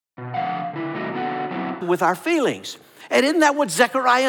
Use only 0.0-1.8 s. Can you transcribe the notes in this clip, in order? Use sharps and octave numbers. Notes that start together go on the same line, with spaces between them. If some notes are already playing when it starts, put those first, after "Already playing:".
B2
D3 F3 F5 F#5
D3 E4
C3 E3 G3 A3 D#4 F#4
D3 B3 F#4 A4 F#5
F#3 B3 C4 E4 F#4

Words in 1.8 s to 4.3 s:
with our feelings. And isn't that what Zechariah